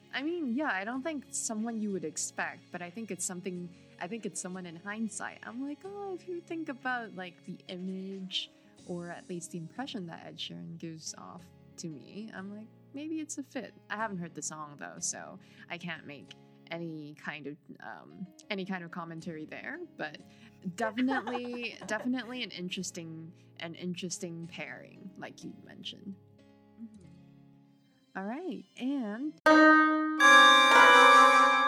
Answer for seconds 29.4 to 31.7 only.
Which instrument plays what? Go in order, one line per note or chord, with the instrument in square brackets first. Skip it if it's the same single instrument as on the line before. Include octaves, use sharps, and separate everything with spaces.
[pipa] D#4
[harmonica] C4 C#4 D6 [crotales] G#6
[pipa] A#4 B4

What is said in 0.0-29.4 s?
I mean, yeah, I don't think someone you would expect, but I think it's something. I think it's someone in hindsight. I'm like, oh, if you think about like the image, or at least the impression that Ed Sheeran gives off to me, I'm like, maybe it's a fit. I haven't heard the song though, so I can't make any kind of um, any kind of commentary there. But definitely, definitely an interesting, an interesting pairing, like you mentioned. All right, and